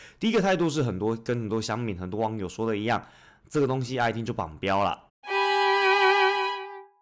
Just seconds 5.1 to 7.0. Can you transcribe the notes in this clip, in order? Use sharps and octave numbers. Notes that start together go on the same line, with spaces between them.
G4 G#5 B5